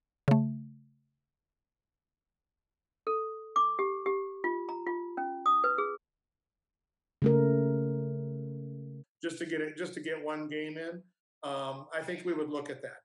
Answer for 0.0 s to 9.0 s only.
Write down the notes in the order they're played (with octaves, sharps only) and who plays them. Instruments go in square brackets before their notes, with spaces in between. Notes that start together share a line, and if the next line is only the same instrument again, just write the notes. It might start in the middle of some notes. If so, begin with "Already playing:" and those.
[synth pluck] C#3 A3
[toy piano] A4
D6
G4
G4
F4
A#5
F4
C#4
D#6
B4
G#4
[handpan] C#3 A3 A#4